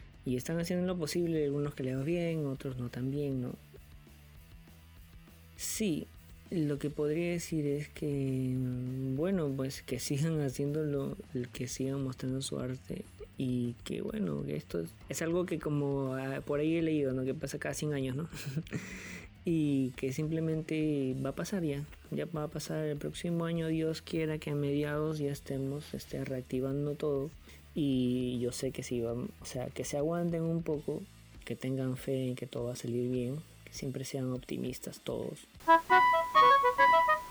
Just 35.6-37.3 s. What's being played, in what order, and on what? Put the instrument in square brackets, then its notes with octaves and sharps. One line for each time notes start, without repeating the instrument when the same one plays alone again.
[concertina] E4
[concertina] F#4 [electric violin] B5
[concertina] E5
[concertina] D#5 [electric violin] C#6
[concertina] B4
C#5
B4
[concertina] C#5 [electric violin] B5
[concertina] E5
D#5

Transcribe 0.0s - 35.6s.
y están haciendo lo posible, algunos que le va bien, otros no tan bien, ¿no? Sí, lo que podría decir es que, bueno, pues que sigan haciéndolo, que sigan mostrando su arte y que bueno, esto es, algo que como ah, por ahí he leído, ¿no? Que pasa cada 100 años, ¿no? y que simplemente va a pasar ya, ya va a pasar el próximo año, Dios quiera que a mediados ya estemos este, reactivando todo. Y yo sé que si van, o sea, que se aguanten un poco, que tengan fe en que todo va a salir bien, que siempre sean optimistas todos